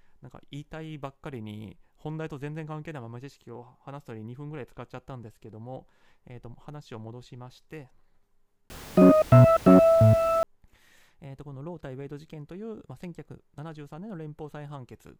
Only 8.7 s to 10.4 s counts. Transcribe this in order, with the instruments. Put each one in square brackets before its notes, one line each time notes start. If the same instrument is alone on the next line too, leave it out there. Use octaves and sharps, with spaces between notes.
[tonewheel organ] F#3 C#4 D#5
B2 E5
F#3 C#4 E5
A2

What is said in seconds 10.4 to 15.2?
えー、とこのロー対ウェイド事件という、まあ、1973年の連邦裁判決。